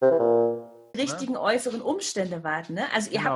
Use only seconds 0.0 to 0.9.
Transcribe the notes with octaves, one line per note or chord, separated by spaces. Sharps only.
C3
E3
A#2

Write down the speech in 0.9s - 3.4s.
ne? richtigen äußeren Umstände warten. Ne? Also ihr genau,